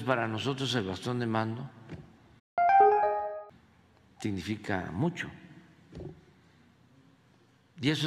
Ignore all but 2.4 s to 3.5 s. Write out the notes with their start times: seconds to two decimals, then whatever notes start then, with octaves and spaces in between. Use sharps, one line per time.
2.58 F5
2.69 G5
2.80 G#4
2.92 G#5
3.03 D#5